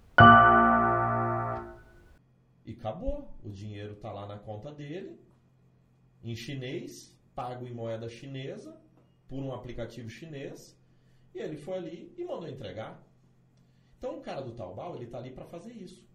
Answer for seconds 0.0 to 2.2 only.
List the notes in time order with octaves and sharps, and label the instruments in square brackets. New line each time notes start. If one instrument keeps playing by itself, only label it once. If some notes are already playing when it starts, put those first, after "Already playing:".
[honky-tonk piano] A#1 F#6 [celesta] F5 D6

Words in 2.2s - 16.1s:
E acabou. O dinheiro está lá na conta dele, em chinês, pago em moeda chinesa por um aplicativo chinês e ele foi ali e mandou entregar. Então o cara do Taobao ele está ali para fazer isso.